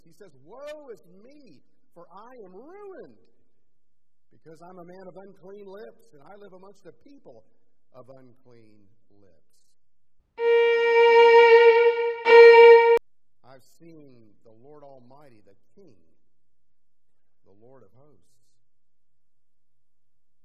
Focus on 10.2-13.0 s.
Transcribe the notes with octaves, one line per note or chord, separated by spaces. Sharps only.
A#4
A#4